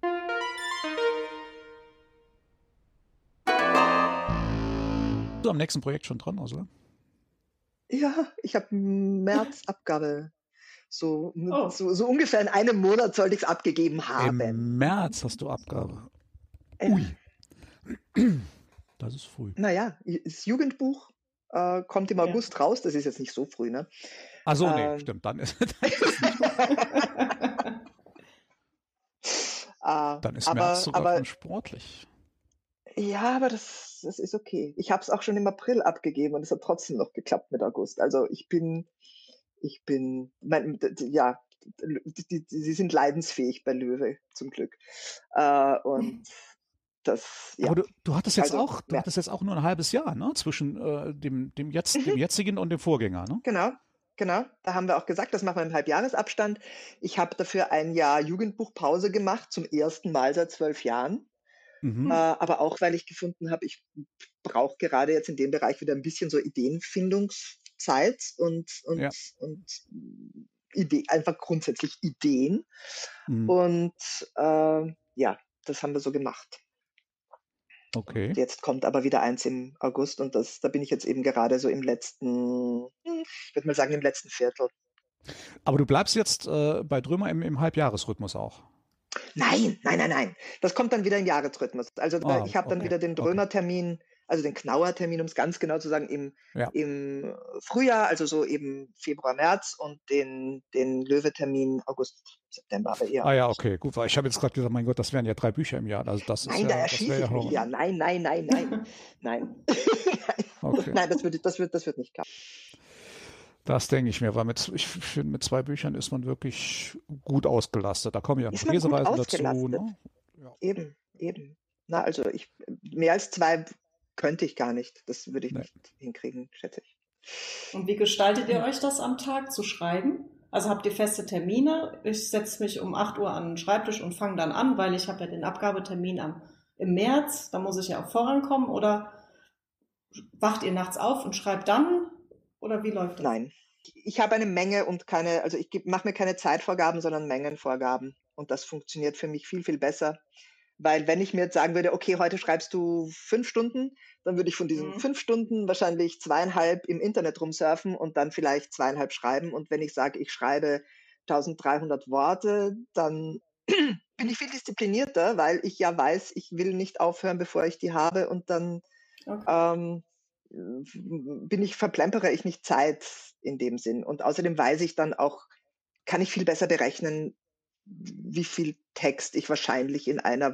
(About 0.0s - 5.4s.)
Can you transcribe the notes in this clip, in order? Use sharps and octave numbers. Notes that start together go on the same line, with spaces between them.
F4
A#4
B5
A6
C6
D#4
A#4
E4 F#4 B4
F2 E4 D5
C5 D#5 A#5
A1